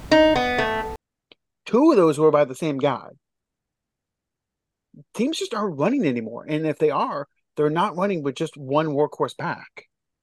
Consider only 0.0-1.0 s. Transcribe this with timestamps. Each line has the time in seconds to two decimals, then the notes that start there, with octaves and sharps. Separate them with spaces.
0.11 D#4
0.36 B3
0.58 A3